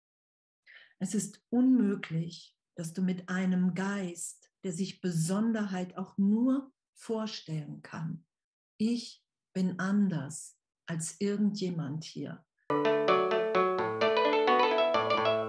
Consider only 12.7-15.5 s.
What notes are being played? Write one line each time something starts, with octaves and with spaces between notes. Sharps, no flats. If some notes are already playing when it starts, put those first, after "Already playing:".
Already playing: D3 B4
A3
F#3 D5
A3
F#3
A2
A3 D5
B4
D4
A4
B3 F#4
B4
A4
E4
E5
A2 D5
D5
A2
E5